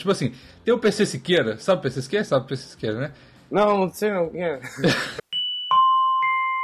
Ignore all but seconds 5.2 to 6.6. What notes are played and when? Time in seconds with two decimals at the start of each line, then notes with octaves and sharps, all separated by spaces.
5.33 F#7
5.71 C6
6.23 C7